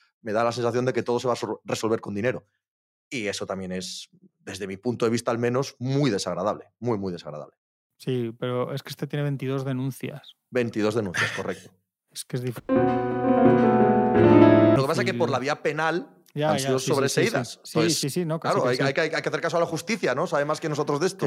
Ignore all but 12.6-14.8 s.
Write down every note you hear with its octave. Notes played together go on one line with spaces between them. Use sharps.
C4
B2 B3
B3
C4
B3
A#3
B2 B3
A3
G#3
A2 F3 G#3
D4
D#4
E4